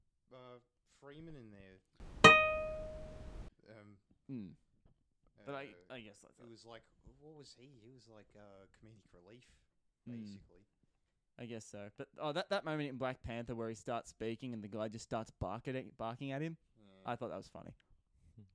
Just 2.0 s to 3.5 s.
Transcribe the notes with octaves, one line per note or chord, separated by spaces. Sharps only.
D#5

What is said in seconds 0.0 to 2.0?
uh, Freeman in there.